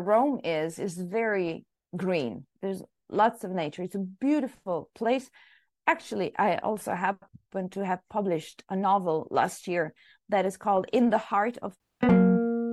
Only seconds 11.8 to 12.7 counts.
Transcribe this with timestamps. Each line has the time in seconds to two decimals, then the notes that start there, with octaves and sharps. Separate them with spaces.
12.03 B3
12.09 F#3 A#3